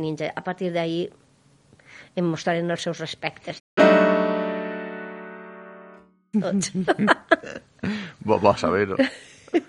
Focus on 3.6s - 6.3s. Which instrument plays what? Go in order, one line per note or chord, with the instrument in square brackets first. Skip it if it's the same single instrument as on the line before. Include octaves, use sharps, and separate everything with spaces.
[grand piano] F#3 G3 A3 D4 D#4 F#4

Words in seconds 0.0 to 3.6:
ninja. A partir d'ahir em mostraren els seus respectes